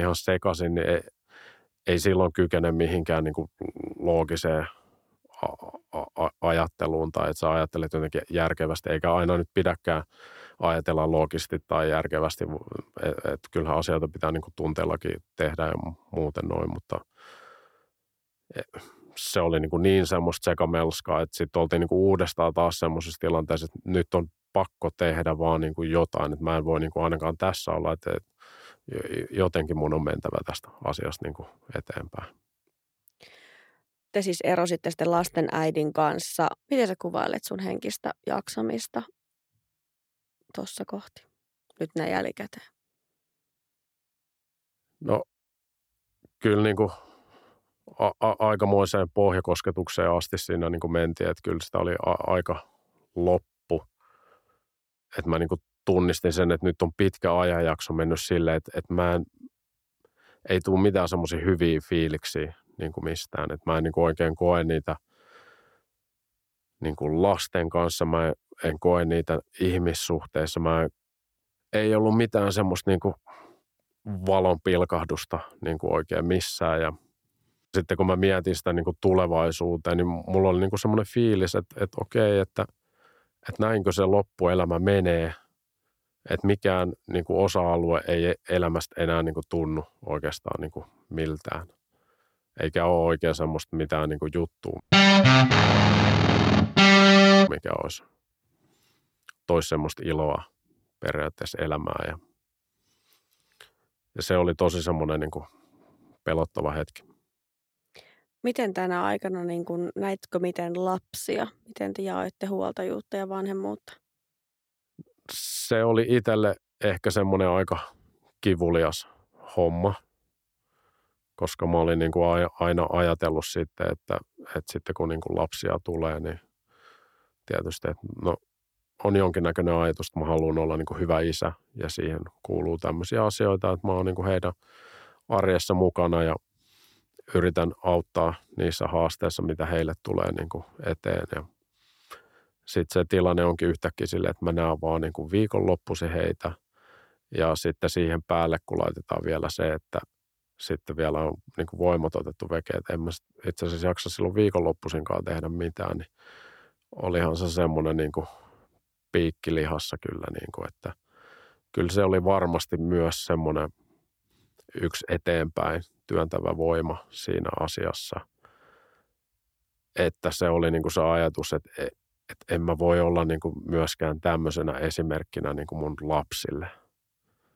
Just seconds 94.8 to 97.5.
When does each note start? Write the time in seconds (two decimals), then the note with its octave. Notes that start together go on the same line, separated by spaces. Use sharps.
94.93 G3
95.25 C3
95.51 E2 G#2
96.78 G3